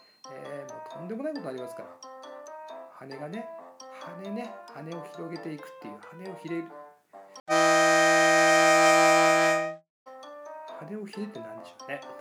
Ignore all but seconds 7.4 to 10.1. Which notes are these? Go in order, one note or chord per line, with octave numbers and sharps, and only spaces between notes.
E3 D#5 G5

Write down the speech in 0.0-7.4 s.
えー、もうとんでもないことになりますから。羽がね羽ね羽を広げていくっていう羽をひれる。